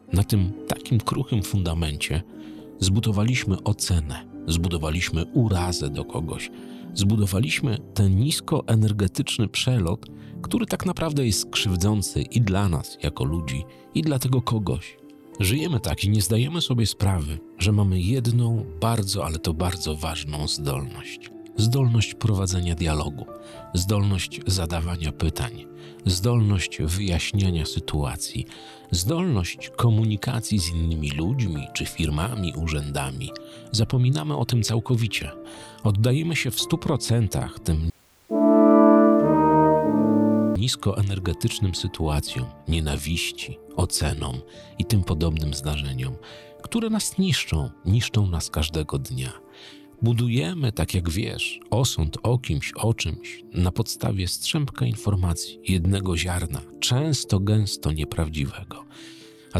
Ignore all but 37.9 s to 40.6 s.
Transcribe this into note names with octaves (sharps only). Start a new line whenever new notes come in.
A3 D4 E4
D#2 D#3 D#4
A2 A3 D4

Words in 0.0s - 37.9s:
na tym takim kruchym fundamencie, zbudowaliśmy ocenę, zbudowaliśmy urazę do kogoś, zbudowaliśmy ten niskoenergetyczny przelot, który tak naprawdę jest krzywdzący i dla nas jako ludzi, i dla tego kogoś. Żyjemy tak i nie zdajemy sobie sprawy, że mamy jedną bardzo, ale to bardzo ważną zdolność. Zdolność prowadzenia dialogu, zdolność zadawania pytań, zdolność wyjaśniania sytuacji, zdolność komunikacji z innymi ludźmi czy firmami, urzędami. Zapominamy o tym całkowicie. Oddajemy się w stu procentach tym